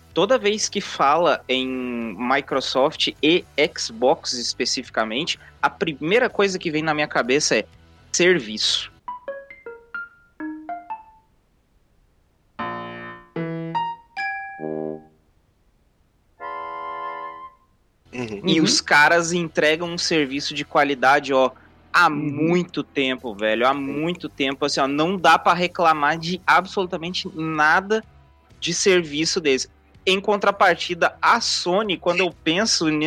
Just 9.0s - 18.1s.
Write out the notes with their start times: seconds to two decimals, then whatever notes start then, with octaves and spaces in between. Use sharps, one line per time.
9.08 B5
9.28 C#5
9.50 C7
9.66 A#4
9.94 F6
10.40 D#4
10.69 F5
10.90 A5
12.59 A#1
13.36 E3
13.75 A#5
14.17 G5 G#6 D7
14.60 D#2
16.41 E2 F5 A5 B5 C6